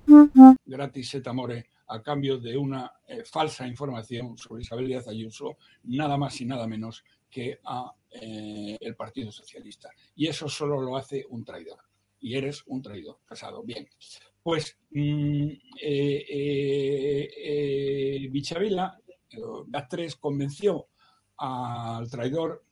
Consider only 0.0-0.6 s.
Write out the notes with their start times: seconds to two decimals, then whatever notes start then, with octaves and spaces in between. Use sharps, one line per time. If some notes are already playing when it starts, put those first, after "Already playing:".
0.08 D4
0.36 C4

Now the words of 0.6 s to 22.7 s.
gratis et amore a cambio de una eh, falsa información sobre Isabel Díaz Ayuso, nada más y nada menos que a eh, el Partido Socialista. Y eso solo lo hace un traidor. Y eres un traidor, casado. Bien. Pues mm, eh, Bichavila, eh, Gas3, convenció al traidor